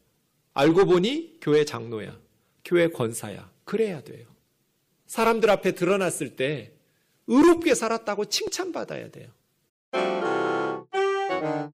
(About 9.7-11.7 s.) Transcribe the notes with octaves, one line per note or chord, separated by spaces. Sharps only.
F3 G3 A3 C4 D4 F#4
C3 E3 G3 F4 F#4 A4
G4
F#2 E3 F#4 C#5 F#5
D3 D#3